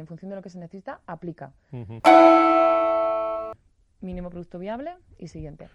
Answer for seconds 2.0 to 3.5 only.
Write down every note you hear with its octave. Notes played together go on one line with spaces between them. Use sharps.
A3 E4 F#5